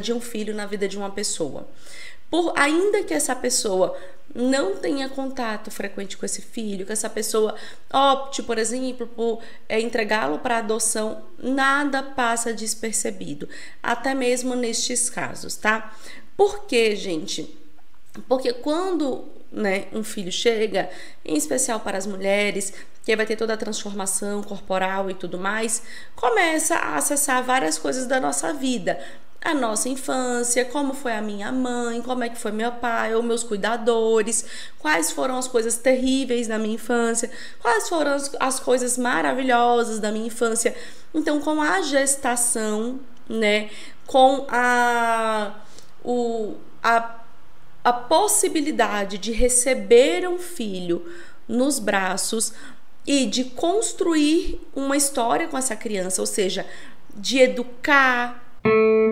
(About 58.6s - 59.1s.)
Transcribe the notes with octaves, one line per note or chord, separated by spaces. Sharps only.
A3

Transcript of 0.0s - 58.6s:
de um filho na vida de uma pessoa. Por ainda que essa pessoa não tenha contato frequente com esse filho, que essa pessoa opte, por exemplo, por é, entregá-lo para adoção, nada passa despercebido, até mesmo nestes casos, tá? Por quê, gente? Porque quando né, um filho chega, em especial para as mulheres, que vai ter toda a transformação corporal e tudo mais, começa a acessar várias coisas da nossa vida a nossa infância, como foi a minha mãe, como é que foi meu pai ou meus cuidadores, quais foram as coisas terríveis da minha infância, quais foram as, as coisas maravilhosas da minha infância. Então, com a gestação, né, com a, o, a, a possibilidade de receber um filho nos braços, e de construir uma história com essa criança, ou seja, de educar,